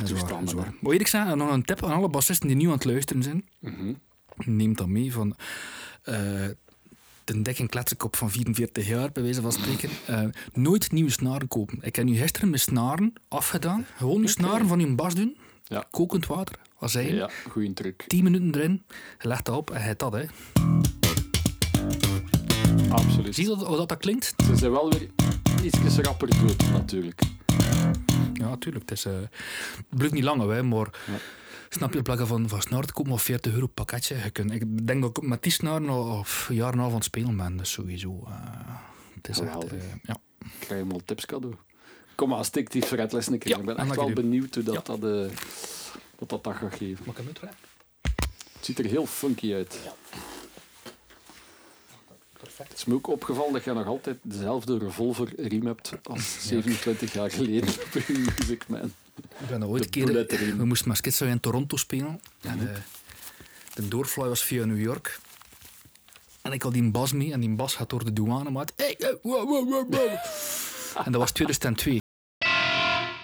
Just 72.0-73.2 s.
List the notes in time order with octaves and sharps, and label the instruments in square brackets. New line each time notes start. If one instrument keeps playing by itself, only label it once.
[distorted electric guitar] F4 E5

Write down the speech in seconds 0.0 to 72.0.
Dat is toestanden. waar. Maar eerlijk zeggen, nog een tip aan alle bassisten die nu aan het luisteren zijn. Mhm. Neem dat mee van... eh de dikke kletsenkop van 44 jaar, bij wijze van spreken. Eh, nooit nieuwe snaren kopen. Ik heb nu gisteren mijn snaren afgedaan. Gewoon de snaren van je bas doen. Ja. Kokend water, azijn. Ja, goeie truc. 10 minuten erin. Je legt dat op en hebt dat. Hè. Absoluut. Zie je hoe dat, dat klinkt? Ze zijn wel weer iets rapper dood, natuurlijk. Ja, natuurlijk. Het, is, eh, het blijft niet lang, hè, maar... Snap je, plaats van, van te kopen of 40 euro pakketje. Je kunt, ik denk dat ik met die snaren al jaar en een half aan het spelen ben. Dus sowieso. eh, het is echt... Eh, ja. Ik krijg hem al tips cadeau. Kom maar, stik die fretless een keer. Ja, ik ben en echt wel benieuwd hoe dat, Ja. dat, eh, wat dat, dat gaat geven. Mag ik hem uitrijden? Het ziet er heel funky uit. Perfect. Het is me ook opgevallen dat je nog altijd dezelfde revolver riem hebt als 27 jaar geleden op je Music Man. Ik ben ooit een keer... erin. We moesten Schizo in Toronto spelen. En eh, de doorfly was via New York. En ik had die bas mee. En die bas gaat door de douane. Maar het, hey, hey, wow, wow, wow, wow. En dat was 2002.